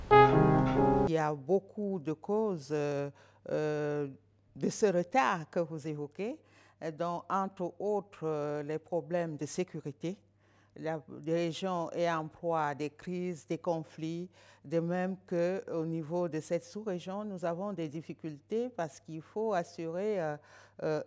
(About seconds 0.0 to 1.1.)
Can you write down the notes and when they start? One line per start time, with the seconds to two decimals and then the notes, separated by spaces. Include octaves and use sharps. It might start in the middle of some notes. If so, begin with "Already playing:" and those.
0.11 C3 G#4
0.33 D#3 G3
0.54 C3
0.75 G3 C#4 G#4